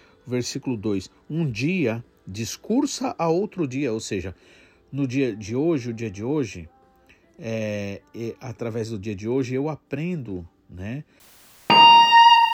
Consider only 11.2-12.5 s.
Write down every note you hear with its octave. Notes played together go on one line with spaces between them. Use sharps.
A#5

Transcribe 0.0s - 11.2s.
o versículo 2: Um dia discursa a outro dia, ou seja, no dia de hoje, o dia de hoje, é, através do dia de hoje, eu aprendo, né?